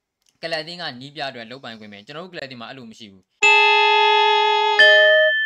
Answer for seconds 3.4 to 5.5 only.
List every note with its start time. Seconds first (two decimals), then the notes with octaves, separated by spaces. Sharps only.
3.43 G#4 A5 E7
4.79 D#5 A6 G7